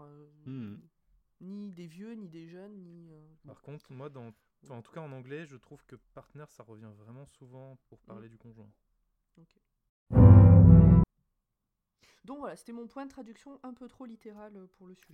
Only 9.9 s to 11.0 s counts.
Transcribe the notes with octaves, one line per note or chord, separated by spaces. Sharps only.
A#1 E2 G2 C4
B1 E3